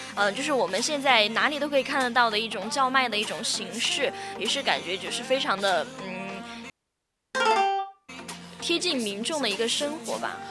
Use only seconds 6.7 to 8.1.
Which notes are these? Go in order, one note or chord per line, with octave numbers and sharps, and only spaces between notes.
C5
A#4
A4
F4
G4